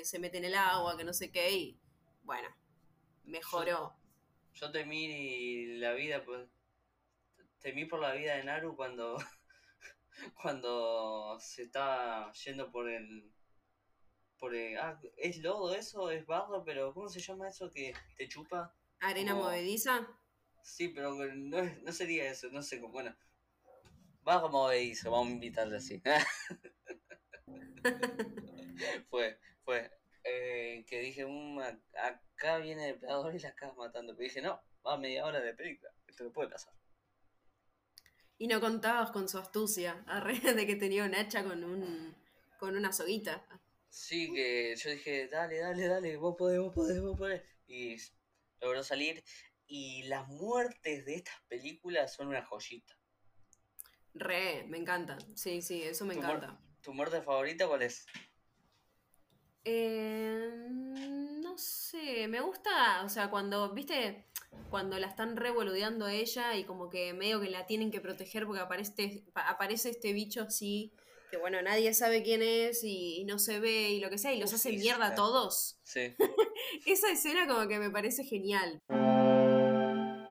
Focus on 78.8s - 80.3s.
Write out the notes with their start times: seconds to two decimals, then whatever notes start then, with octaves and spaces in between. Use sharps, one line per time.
78.90 C3 A3 G5